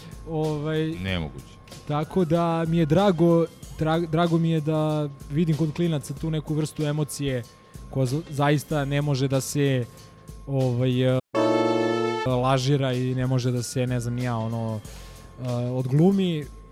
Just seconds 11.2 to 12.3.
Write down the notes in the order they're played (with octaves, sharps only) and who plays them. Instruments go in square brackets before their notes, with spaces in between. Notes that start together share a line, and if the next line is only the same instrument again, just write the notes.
[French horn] A#2 [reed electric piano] D#4 E4 C#5 [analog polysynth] A4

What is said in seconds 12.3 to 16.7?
lažira i ne može da se ne znam ja ono e, odglumi